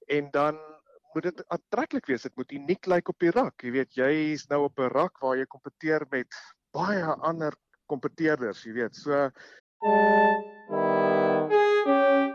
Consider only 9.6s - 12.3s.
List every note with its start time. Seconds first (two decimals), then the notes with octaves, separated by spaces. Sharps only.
9.83 G3 G#3 A5
10.70 D#3 G3 B3 E4
11.50 G#4
11.86 C#4 G4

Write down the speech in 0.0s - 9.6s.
En dan moet dit aantreklik wees. Dit moet uniek lyk op die rak. Jy weet, jy is nou op 'n rak waar jy kompeteer met baie ander kompeteerders, jy weet. So